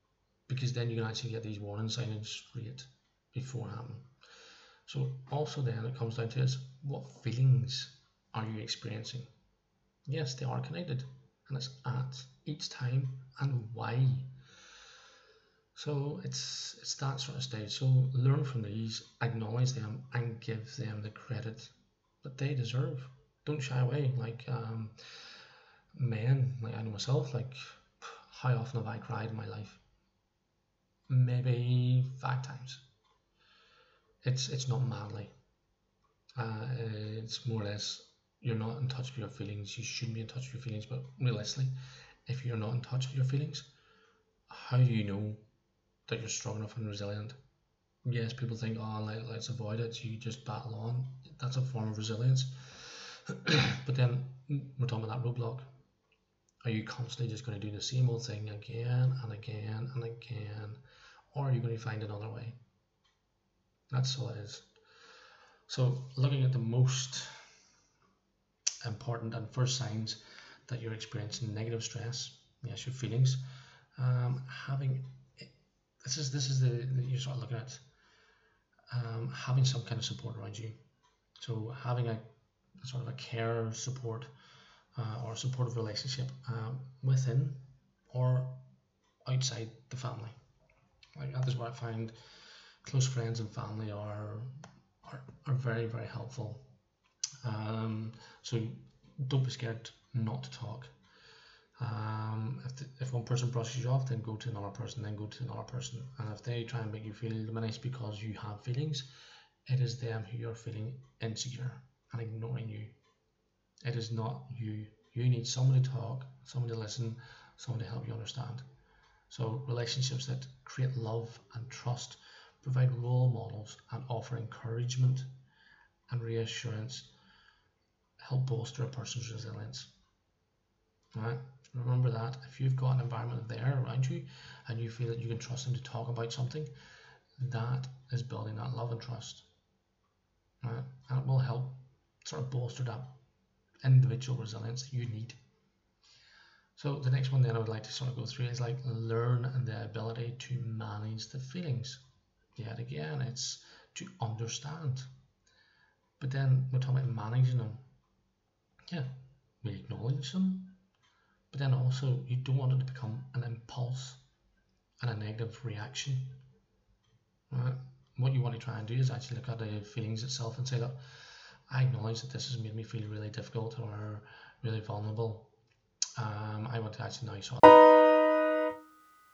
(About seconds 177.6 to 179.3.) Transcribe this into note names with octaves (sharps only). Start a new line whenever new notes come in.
D#4 B4 A#5